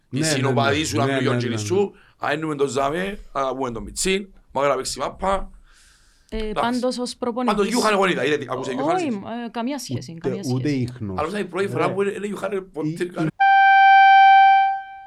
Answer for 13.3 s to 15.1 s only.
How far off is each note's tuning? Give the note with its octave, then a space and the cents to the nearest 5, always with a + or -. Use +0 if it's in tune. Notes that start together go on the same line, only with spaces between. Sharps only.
G5 -10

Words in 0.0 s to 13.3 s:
Οι Ναι, ναι, συνοπαδοί ναι. σου να Ναι, πει ο ναι, Αγγελής ναι. σου, αν εννοούμε το ζάμε, να πούμε τον Μιτσίν, μάγρα παίξει μάπα. Ε, Πάντως ως προπονητής... Πάντως Γιούχαν εγώ είδα, είδατε, ακούσε Όχι, Γιούχαν. ε, καμία σχέση. καμία Ούτε- Ούτε σχέση. ίχνος. Αλλά ήταν η πρώτη φορά Ναι. που είναι Γιούχαν Η- ποτέ η κάνει.